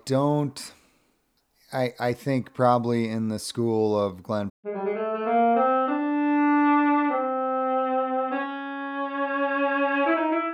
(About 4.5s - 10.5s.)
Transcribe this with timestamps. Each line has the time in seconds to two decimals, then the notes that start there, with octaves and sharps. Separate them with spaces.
4.65 G#3
4.74 G3
4.85 G#3
4.95 A3
5.14 A3
5.26 A#3
5.56 C4
5.88 D4
7.10 C4
8.32 C#4
10.06 E4
10.16 D#4
10.32 E4